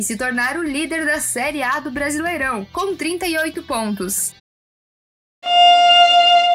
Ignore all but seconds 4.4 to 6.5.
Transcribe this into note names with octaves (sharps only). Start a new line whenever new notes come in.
F5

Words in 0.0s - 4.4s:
se tornar o líder da Série A do Brasileirão, com 38 pontos.